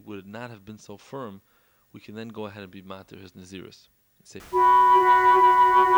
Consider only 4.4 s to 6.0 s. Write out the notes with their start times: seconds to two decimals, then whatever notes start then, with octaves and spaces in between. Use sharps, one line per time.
4.53 F#4 B5
4.97 F#4
5.40 F#4